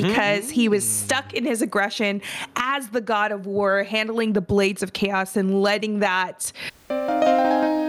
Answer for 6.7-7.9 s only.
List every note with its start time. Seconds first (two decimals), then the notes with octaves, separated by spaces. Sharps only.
6.90 C4 D5
7.08 D#4 F5
7.22 D#5
7.26 C4 F5
7.38 G5
7.45 D#4
7.51 G#5
7.63 D#4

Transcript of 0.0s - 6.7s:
because he was stuck in his aggression as the god of war handling the blades of chaos and letting that